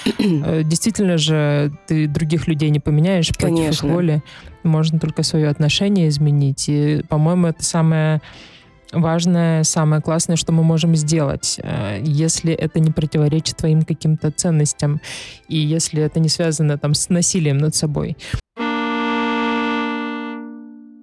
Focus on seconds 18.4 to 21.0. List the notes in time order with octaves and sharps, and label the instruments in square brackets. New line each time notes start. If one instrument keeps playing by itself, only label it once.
[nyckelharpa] A#3 D4